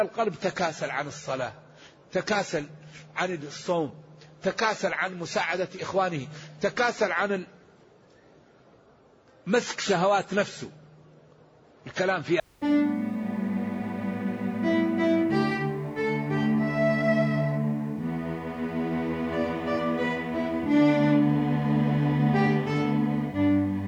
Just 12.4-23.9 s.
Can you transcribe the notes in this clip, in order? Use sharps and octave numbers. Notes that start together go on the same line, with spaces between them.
A2 G3 B3 D4
E4
E4
D2 D3 A3 G4
A4
G4
E5
E2 E3 B3
D5
D5
B4
E4
D2 D3 B3 D4
G4
A4
G2 G3 B3 D4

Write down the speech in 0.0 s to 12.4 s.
القلب تكاسل عن الصلاة تكاسل عن الصوم تكاسل عن مساعدة إخوانه تكاسل عن مسك شهوات نفسه. الكلام في